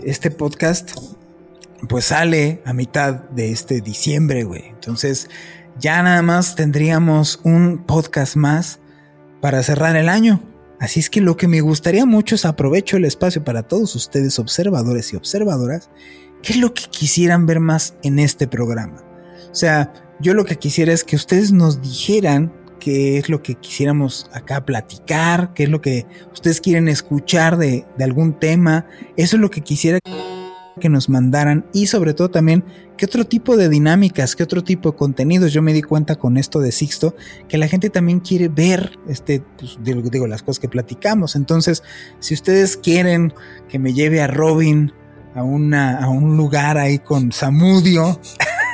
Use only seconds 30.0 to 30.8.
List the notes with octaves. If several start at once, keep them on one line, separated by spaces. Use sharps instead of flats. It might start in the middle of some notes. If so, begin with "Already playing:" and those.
F#3
D#3
F#3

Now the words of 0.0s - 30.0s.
este podcast pues sale a mitad de este diciembre, güey. Entonces ya nada más tendríamos un podcast más para cerrar el año. Así es que lo que me gustaría mucho es aprovecho el espacio para todos ustedes observadores y observadoras, qué es lo que quisieran ver más en este programa. O sea, yo lo que quisiera es que ustedes nos dijeran qué es lo que quisiéramos acá platicar, qué es lo que ustedes quieren escuchar de, algún tema. Eso es lo que quisiera